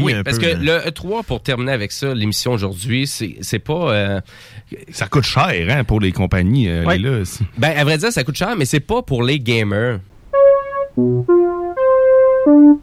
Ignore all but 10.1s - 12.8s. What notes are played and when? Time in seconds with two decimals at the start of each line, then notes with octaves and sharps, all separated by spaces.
10.33 C#5
10.97 B2
11.28 F4
11.77 C5
12.46 D4